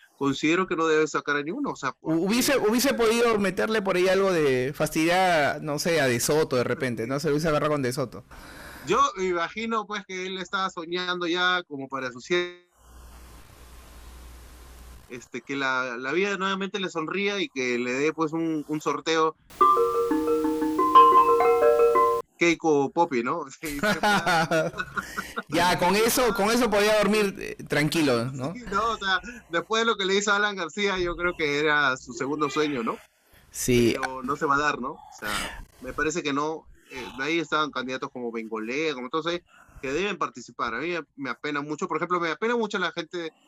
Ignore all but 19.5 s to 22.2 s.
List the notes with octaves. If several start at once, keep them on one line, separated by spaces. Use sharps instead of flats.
F#4 D6
A#4
A#4
D#4
A#4
D#4
D#4
F#4
A#4 C6
F#4
A#5
A#4
F#5
A#4
A#4 D5
A#4
F#4